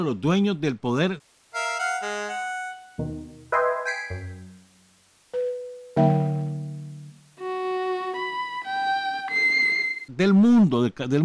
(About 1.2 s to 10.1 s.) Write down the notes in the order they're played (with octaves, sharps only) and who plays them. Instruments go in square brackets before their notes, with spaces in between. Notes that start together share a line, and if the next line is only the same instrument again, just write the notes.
[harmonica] A#4 E5 F5
F5 F#5
G#3
F#5
[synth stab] D#2 B2 D#3
B4 D#5 E5 G5 G#5 C6
G5 G#5 B6 C7 D7
F#2
[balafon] B4
D3 F#3 A#3 D#4 E5 G5
[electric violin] F#4
B5
G5
C7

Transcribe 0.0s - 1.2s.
los dueños del poder